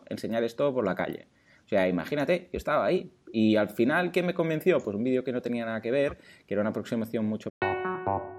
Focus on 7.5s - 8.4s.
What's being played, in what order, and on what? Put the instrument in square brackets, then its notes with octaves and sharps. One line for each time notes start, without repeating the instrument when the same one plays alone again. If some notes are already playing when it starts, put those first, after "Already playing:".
[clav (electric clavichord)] G2 F#4
F#3
G2